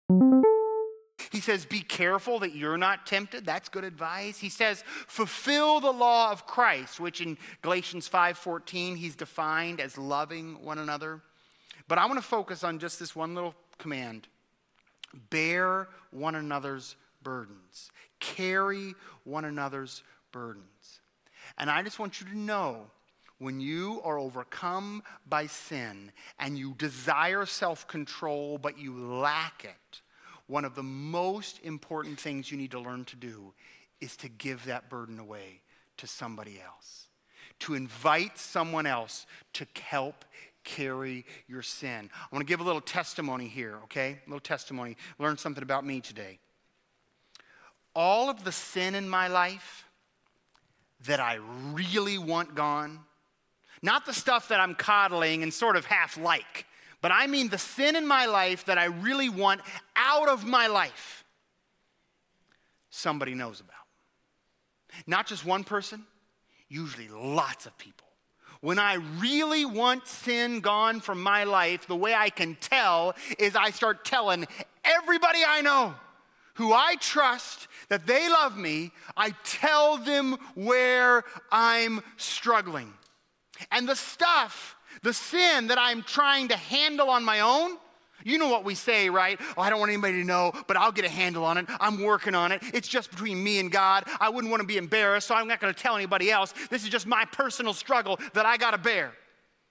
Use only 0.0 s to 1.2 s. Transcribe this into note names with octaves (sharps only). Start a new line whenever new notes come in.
F#3
C4
C4
A4